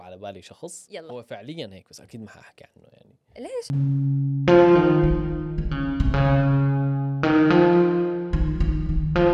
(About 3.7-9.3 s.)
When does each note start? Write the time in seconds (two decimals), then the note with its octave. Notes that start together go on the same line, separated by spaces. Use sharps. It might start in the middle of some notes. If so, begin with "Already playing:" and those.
Already playing: C#3
4.48 F3
4.75 D#3
5.03 D#3
5.58 D#3
5.71 C#3
6.00 C3
6.14 C#3
7.23 D#3
7.50 F3
8.33 D#3
8.60 D#3
8.89 D#3
9.16 F3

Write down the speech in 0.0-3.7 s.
على بالي شخص يلا. هو فعليا هيك بس أكيد ما حأحكي عنه يعني. ليش؟